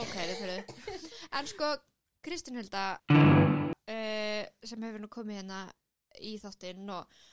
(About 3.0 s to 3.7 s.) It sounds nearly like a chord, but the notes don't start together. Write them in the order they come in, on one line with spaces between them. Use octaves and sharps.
D3 E3 E2 G2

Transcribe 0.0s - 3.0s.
Vákæri fyrir. En sko, Kristín Hulda